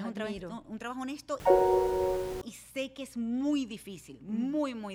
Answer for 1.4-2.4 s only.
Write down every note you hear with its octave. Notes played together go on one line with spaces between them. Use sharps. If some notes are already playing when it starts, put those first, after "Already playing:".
F#4 A#4 B4 C#5 F#5 A#5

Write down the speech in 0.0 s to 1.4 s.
es un, admiro. un trabajo honesto